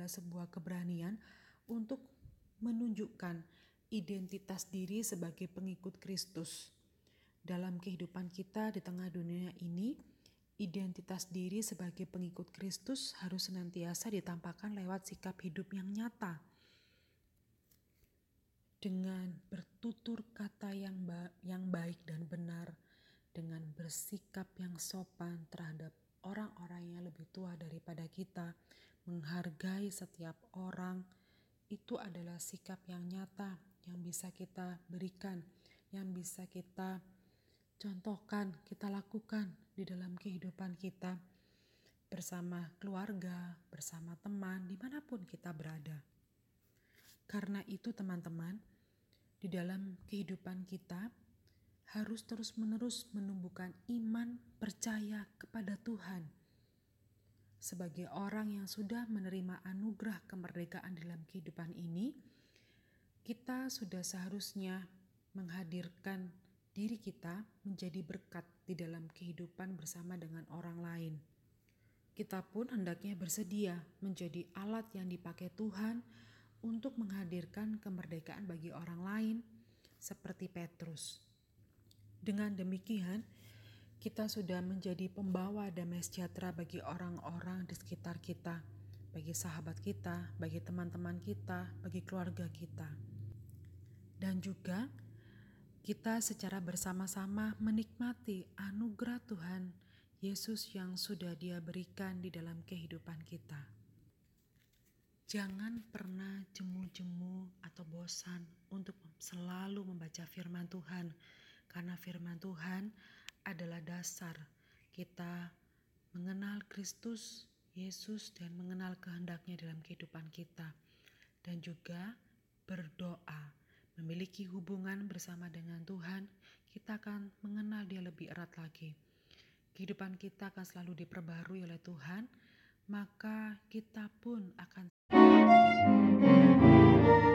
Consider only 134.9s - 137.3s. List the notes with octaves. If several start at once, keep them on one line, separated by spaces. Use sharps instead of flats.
A3 C#4 D#4 F4 F#4
F5
G#2 G3 C4
C#3 F#3 G#3 A#3 C4 C#4
E2 A2 C#3 A#3 E4 G4
D4 A#4